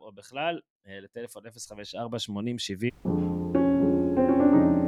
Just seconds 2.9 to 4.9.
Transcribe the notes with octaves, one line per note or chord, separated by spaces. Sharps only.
F2 D3 F3 G#3
C#4
F2 D3 F3 G#3
C4
C#4
D4
F2 D3 F3 G#3 D#4